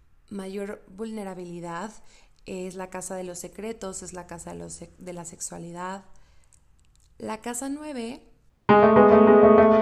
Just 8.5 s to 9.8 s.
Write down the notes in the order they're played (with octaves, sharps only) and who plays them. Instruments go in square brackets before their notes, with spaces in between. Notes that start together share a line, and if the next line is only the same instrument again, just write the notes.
[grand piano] G#3
A3
G#3 B3
A3
G#3
A3
A3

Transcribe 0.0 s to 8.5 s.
mayor vulnerabilidad, es la casa de los secretos, es la casa de, la sexualidad. La casa 9